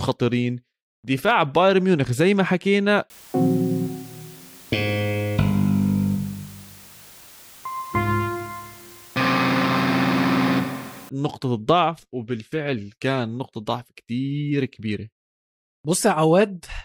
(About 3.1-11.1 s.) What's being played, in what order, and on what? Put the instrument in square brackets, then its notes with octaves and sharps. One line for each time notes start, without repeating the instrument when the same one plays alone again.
[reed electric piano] A#2 D#3 F3 F#3 C4 F#4
[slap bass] G#2
G1
[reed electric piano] C6
[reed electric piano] C2 G#2 C6 [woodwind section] F4
[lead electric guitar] F#2 C3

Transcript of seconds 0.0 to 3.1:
خطيرين. دفاع بايرن ميونخ زي ما حكينا